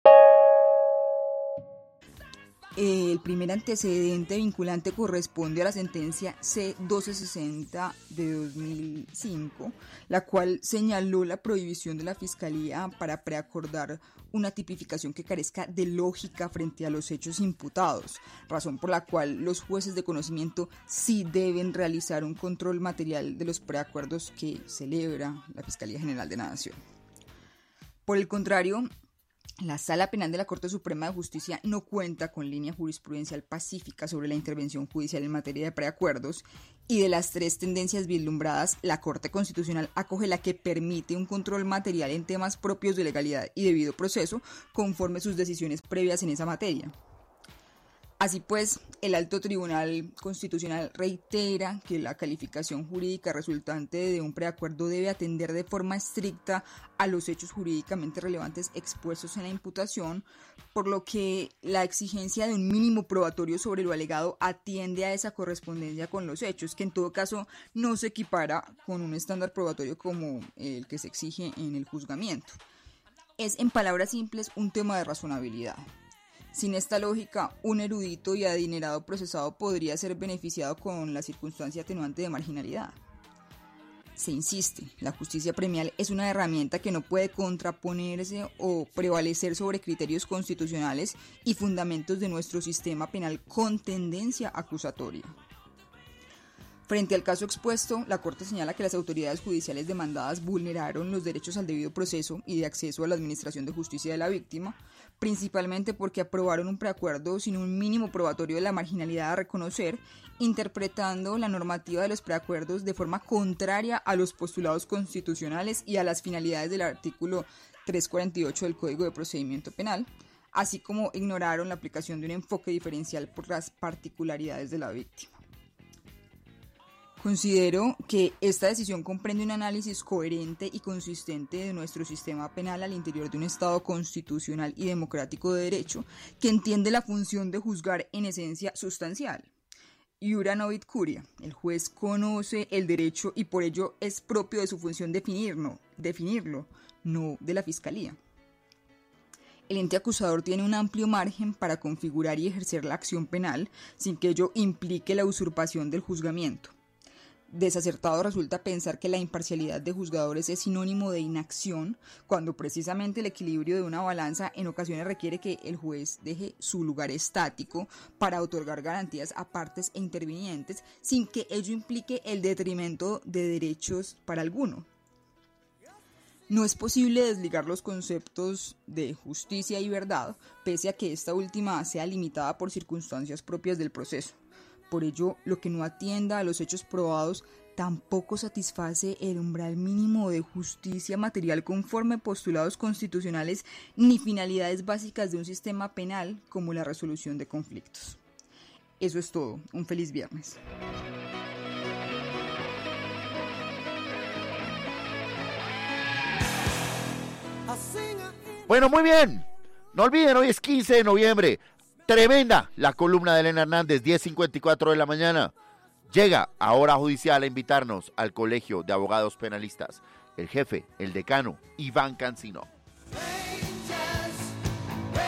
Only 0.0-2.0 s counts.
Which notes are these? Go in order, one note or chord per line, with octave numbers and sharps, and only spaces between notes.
C#5 D#5 G#5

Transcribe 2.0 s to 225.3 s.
El primer antecedente vinculante corresponde a la sentencia C-1260 de 2005, la cual señaló la prohibición de la Fiscalía para preacordar una tipificación que carezca de lógica frente a los hechos imputados, razón por la cual los jueces de conocimiento sí deben realizar un control material de los preacuerdos que celebra la Fiscalía General de la Nación. Por el contrario, la Sala Penal de la Corte Suprema de Justicia no cuenta con línea jurisprudencial pacífica sobre la intervención judicial en materia de preacuerdos y de las tres tendencias vislumbradas, la Corte Constitucional acoge la que permite un control material en temas propios de legalidad y debido proceso conforme sus decisiones previas en esa materia. Así pues, el alto tribunal constitucional reitera que la calificación jurídica resultante de un preacuerdo debe atender de forma estricta a los hechos jurídicamente relevantes expuestos en la imputación, por lo que la exigencia de un mínimo probatorio sobre lo alegado atiende a esa correspondencia con los hechos, que en todo caso no se equipara con un estándar probatorio como el que se exige en el juzgamiento. Es, en palabras simples, un tema de razonabilidad. Sin esta lógica, un erudito y adinerado procesado podría ser beneficiado con la circunstancia atenuante de marginalidad. Se insiste, la justicia premial es una herramienta que no puede contraponerse o prevalecer sobre criterios constitucionales y fundamentos de nuestro sistema penal con tendencia acusatoria. Frente al caso expuesto, la Corte señala que las autoridades judiciales demandadas vulneraron los derechos al debido proceso y de acceso a la administración de justicia de la víctima, principalmente porque aprobaron un preacuerdo sin un mínimo probatorio de la marginalidad a reconocer, interpretando la normativa de los preacuerdos de forma contraria a los postulados constitucionales y a las finalidades del artículo 348 del Código de Procedimiento Penal, así como ignoraron la aplicación de un enfoque diferencial por las particularidades de la víctima. Considero que esta decisión comprende un análisis coherente y consistente de nuestro sistema penal al interior de un Estado constitucional y democrático de derecho que entiende la función de juzgar en esencia sustancial. Iura novit curia, el juez conoce el derecho y por ello es propio de su función definirlo, definirlo, no de la fiscalía. El ente acusador tiene un amplio margen para configurar y ejercer la acción penal sin que ello implique la usurpación del juzgamiento. Desacertado resulta pensar que la imparcialidad de juzgadores es sinónimo de inacción, cuando precisamente el equilibrio de una balanza en ocasiones requiere que el juez deje su lugar estático para otorgar garantías a partes e intervinientes sin que ello implique el detrimento de derechos para alguno. No es posible desligar los conceptos de justicia y verdad, pese a que esta última sea limitada por circunstancias propias del proceso. Por ello, lo que no atienda a los hechos probados tampoco satisface el umbral mínimo de justicia material conforme postulados constitucionales ni finalidades básicas de un sistema penal como la resolución de conflictos. Eso es todo. Un feliz viernes. Bueno, muy bien. No olviden, hoy es 15 de noviembre. Tremenda la columna de Elena Hernández, 10.54 de la mañana. Llega a hora judicial a invitarnos al Colegio de Abogados Penalistas. El jefe, el decano, Iván Cancino.